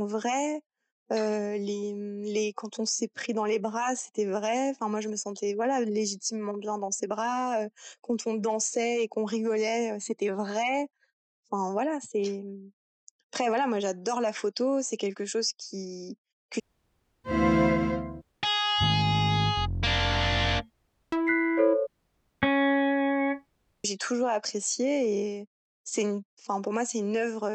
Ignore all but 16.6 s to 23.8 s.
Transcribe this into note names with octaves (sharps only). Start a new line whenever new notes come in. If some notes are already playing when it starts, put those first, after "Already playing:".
D2 E3 B3 E4 C5 F5
G#4
G#2 D#3 A3
F1
A#3 D4
E4
F#6 B6 C7
A4 C5 C#5
C#4